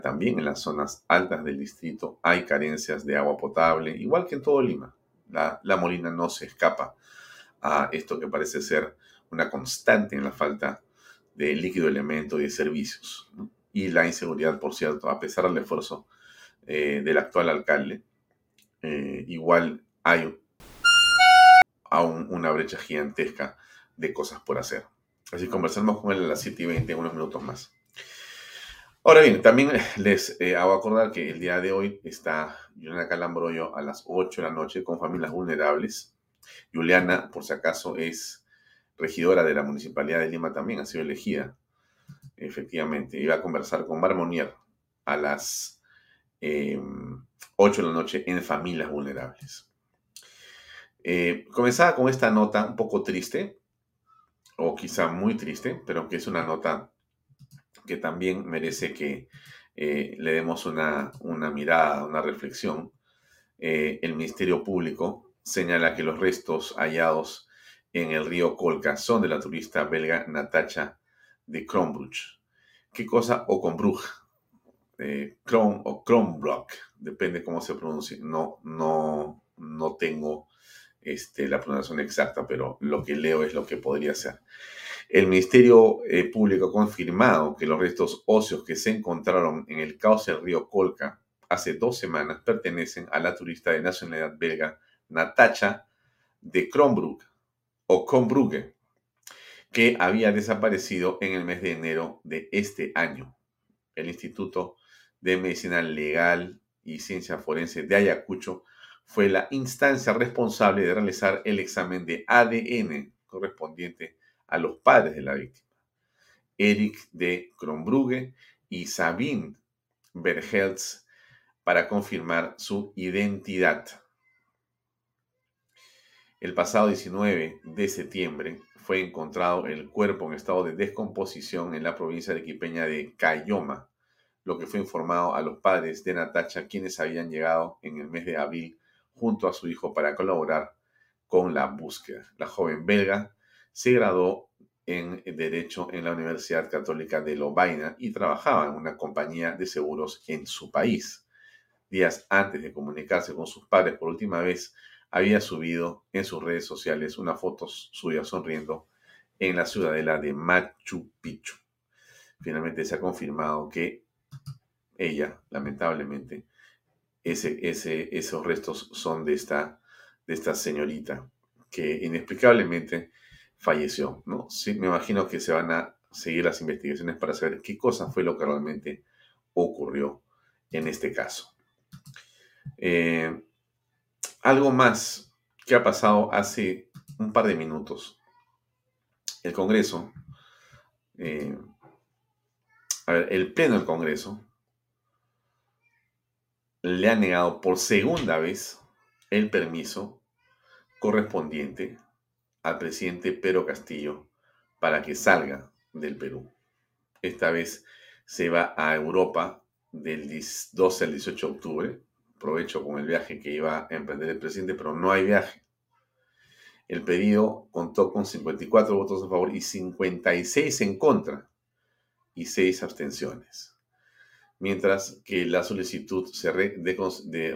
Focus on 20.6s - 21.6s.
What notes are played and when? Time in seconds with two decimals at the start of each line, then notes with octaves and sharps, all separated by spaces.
20.85 F6
21.19 F#5